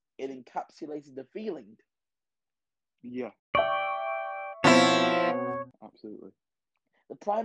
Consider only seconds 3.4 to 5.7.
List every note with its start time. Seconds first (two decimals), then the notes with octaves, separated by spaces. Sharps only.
3.55 D5 E5 G5 C#6
4.64 B2 F3 B3 C4 E4 C#5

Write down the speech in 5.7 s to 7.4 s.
absolutely. The Prime